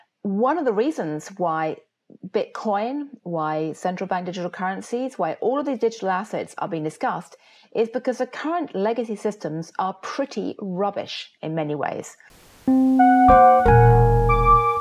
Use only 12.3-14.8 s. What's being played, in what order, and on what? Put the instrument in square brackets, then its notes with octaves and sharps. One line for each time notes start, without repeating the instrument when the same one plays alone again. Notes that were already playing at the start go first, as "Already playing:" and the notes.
[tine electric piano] C4
[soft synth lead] F#5
[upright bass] A#3 D#4 [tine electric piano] C5 D6
[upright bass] E1 A#2 [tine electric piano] A#4 G#5
[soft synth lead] D6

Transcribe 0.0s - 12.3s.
one of the reasons why Bitcoin, why central bank digital currencies, why all of these digital assets are being discussed is because the current legacy systems are pretty rubbish in many ways.